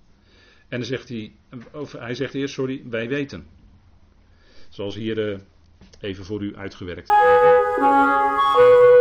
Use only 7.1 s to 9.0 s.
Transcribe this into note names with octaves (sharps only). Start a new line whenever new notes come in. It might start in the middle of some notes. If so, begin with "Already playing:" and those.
Already playing: G#4
B4
B4
G#4
C#4
G#4
G#4
C#6
B4
B4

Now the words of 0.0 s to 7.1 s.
En dan zegt hij, of hij zegt eerst: Sorry, wij weten. Zoals hier uh, even voor u uitgewerkt.